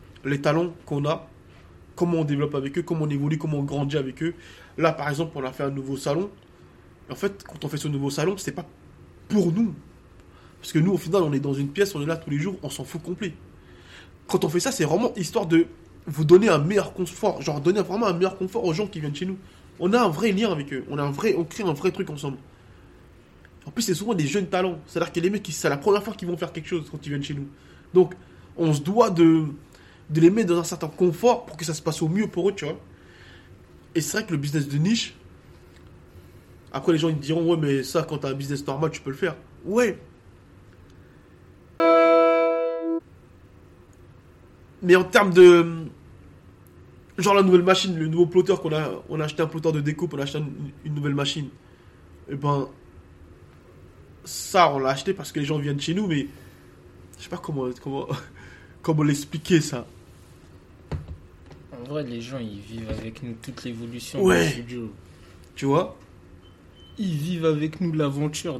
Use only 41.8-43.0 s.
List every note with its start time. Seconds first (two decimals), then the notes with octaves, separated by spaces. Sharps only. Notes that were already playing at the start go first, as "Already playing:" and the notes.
Already playing: E4 B4
42.80 E4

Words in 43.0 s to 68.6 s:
Mais en termes de, genre la nouvelle machine, le nouveau plotter qu'on a, on a acheté un plotter de découpe, on a acheté une, une nouvelle machine. Et ben, ça, on l'a acheté parce que les gens viennent chez nous, mais je sais pas comment, comment, comment l'expliquer ça. En vrai, les gens, ils vivent avec nous toute l'évolution Ouais. du studio. Tu vois? Ils vivent avec nous l'aventure.